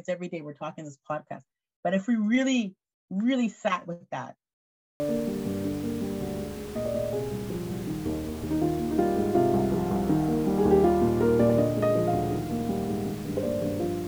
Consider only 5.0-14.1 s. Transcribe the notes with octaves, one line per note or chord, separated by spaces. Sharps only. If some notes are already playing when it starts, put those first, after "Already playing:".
Already playing: D3 D5
A#3
G3
G2
D3
A#3
G3
D2
G#3
G#3
A#2 D#5
D5
A#2 D#5
C3 G#4
C2
F3
C2
D#3
D#2
A#3
D#2
D#4
D#3 F4
A#3
D#4
G3 F4
G#2
C3 F4
C2
F3
C2
D#3
A#3
G3
G#4
D#2
G4
G3 F4
A#2
A#3 A#4
A#2 D5
D5
D3 D#5
G#3
D#5
F3
F5
D2
D#3
A#3
G3
G#2
D#3
G2
C5
A#3 D5
G2
F3 F4